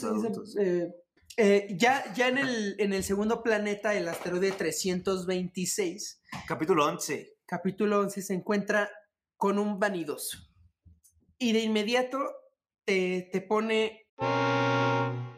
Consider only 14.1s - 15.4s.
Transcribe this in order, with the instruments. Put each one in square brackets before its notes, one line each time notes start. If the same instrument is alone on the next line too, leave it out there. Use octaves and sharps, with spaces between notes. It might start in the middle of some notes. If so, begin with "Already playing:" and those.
[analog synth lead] B2 [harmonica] C4 C#4 A#4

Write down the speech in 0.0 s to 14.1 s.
adultos. Eh, eh, ya ya en, el, en el segundo planeta, el asteroide 326, Capítulo 11. capítulo 11, se encuentra con un vanidoso. Y de inmediato te, te pone